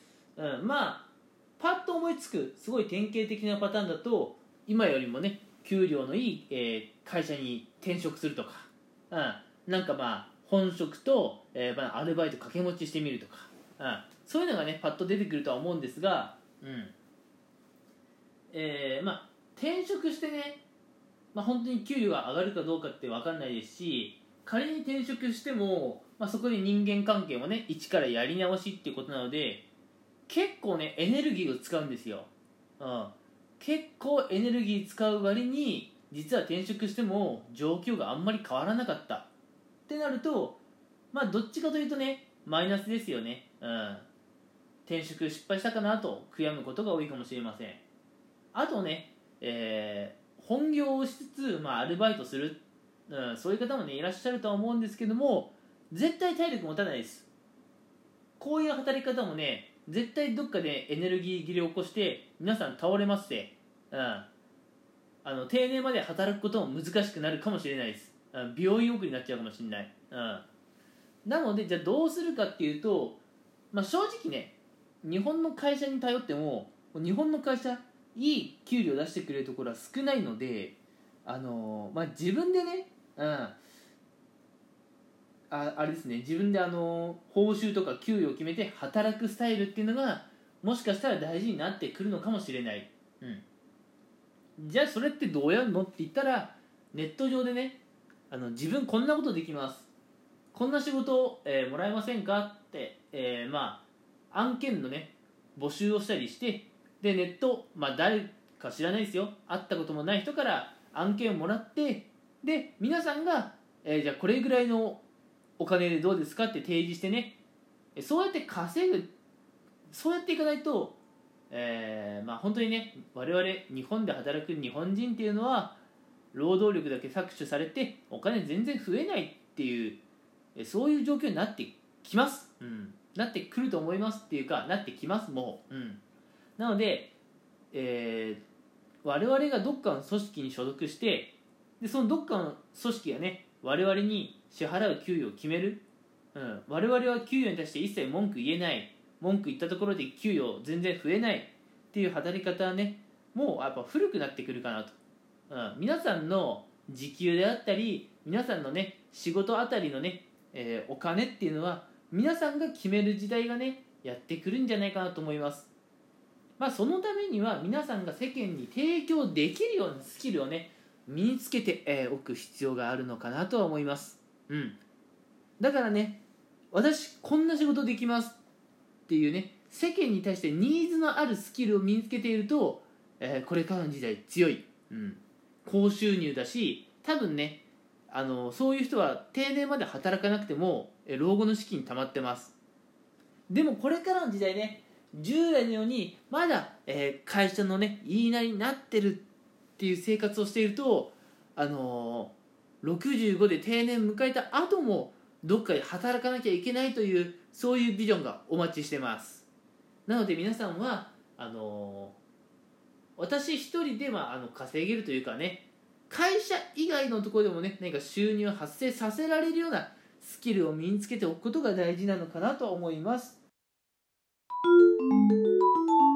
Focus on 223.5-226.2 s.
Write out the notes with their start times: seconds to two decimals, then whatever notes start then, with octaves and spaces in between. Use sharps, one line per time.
224.50 B5
224.64 F4
224.79 A4
224.99 C4
225.11 G#3
225.30 A4
225.45 F#4
225.61 B5
225.75 E4
225.88 A5
226.00 C#4